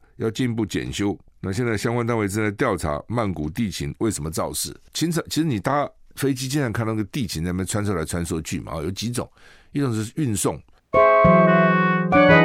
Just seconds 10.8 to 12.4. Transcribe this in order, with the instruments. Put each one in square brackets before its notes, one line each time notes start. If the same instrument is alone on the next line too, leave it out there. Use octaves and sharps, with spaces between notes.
[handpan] G#4 C5 [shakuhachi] E5 [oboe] C#6
[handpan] E3 F#3 C5
[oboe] F#4
[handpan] D4 F#5 [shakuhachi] C#5 [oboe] D6
[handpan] E3 G#4 D#5 [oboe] B4